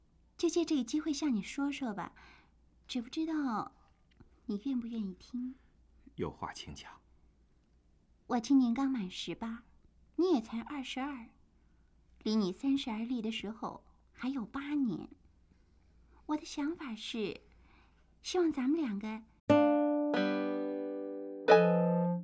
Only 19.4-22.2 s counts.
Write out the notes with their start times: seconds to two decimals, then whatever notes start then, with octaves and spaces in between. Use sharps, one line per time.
19.50 D4 F5
20.14 G3 B3
21.48 F3 A4 B4 D#5 G#5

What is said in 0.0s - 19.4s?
就借这个机会向你说说吧，只不知道你愿不愿意听。有话请讲。我今年刚满十八，你也才二十二，离你三十而立的时候还有八年。我的想法是，希望咱们两个